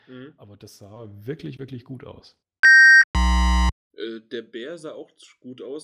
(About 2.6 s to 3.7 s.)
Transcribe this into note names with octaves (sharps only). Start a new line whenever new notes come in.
G6 A#6
B1